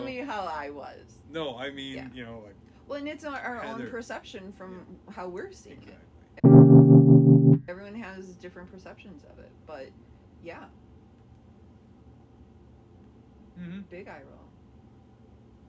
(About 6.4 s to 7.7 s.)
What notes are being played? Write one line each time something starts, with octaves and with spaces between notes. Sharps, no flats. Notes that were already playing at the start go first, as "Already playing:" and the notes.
C3 D#3 A#3 C#4 G4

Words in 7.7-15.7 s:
Everyone has different perceptions of it, but yeah, Mm-hmm. big eye roll.